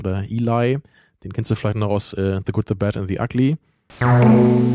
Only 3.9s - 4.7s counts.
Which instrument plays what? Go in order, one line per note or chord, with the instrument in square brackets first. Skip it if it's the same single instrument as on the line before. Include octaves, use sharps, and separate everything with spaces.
[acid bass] B2
[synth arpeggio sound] A3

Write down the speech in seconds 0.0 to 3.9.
oder Eli. Den kennst du vielleicht noch aus äh, The Good, The Bad and The Ugly.